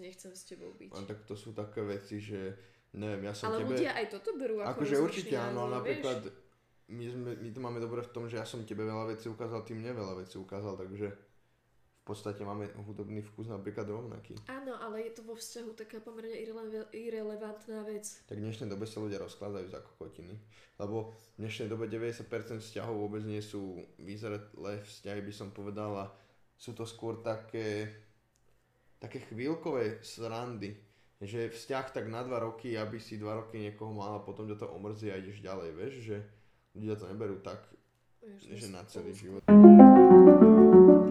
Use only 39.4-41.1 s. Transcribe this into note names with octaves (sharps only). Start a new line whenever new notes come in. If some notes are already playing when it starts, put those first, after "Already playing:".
G#3
F4
C4
F#4
F#3
D4
A3
F#4
F#3
D4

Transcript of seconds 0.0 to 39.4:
nechcem s tebou byť. A tak to sú také veci, že neviem, ja som Ale tebe... ľudia aj toto berú ako akože určite áno, napríklad vieš? my, sme, my to máme dobre v tom, že ja som tebe veľa vecí ukázal, ty mne veľa vecí ukázal, takže podstate máme hudobný vkus napríklad rovnaký. Áno, ale je to vo vzťahu taká pomerne irrele- irrelevantná vec. Tak v dnešnej dobe sa ľudia rozkladajú za kokotiny. Lebo v dnešnej dobe 90% vzťahov vôbec nie sú vyzretlé vzťahy, by som povedal, a sú to skôr také, také chvíľkové srandy. Že vzťah tak na dva roky, aby si dva roky niekoho mal a potom ťa to omrzí a ideš ďalej, vieš, že ľudia to neberú tak, Vieš, Že na celý život.